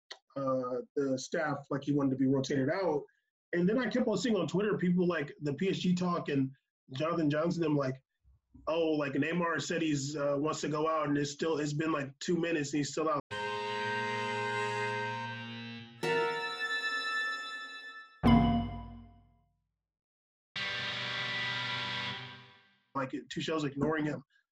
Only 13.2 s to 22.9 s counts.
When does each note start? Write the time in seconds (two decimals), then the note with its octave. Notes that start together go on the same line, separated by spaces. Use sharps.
13.31 A#2 G#3 C5 A#5 C6 G6
16.03 A#4 E5 F#5 E6 A6
18.23 A1 G2 C#3 A#3 F5 B5
20.56 B2 G3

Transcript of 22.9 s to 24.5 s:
Like Tuchel's ignoring him.